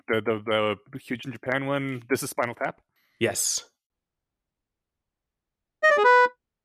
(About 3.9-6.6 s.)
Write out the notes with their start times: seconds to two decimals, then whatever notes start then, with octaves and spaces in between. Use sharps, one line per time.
5.83 D#5
5.90 D5
5.97 G#4
6.04 B4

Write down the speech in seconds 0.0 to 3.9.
the the, the huge in Japan one? This is Spinal Tap. Yes.